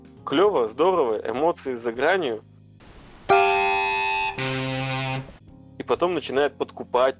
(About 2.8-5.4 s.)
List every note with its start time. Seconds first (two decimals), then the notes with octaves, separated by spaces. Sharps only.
3.30 G4 F5 G5 A5
4.38 C3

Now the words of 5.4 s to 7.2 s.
и потом начинает подкупать,